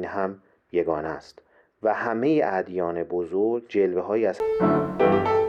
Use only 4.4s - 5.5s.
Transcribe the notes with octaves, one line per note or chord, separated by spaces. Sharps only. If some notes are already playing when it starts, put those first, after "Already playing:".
Already playing: A4
F#1 F#2 D3 A3 E4
G2 E3 B3 E4 G4
G4
A4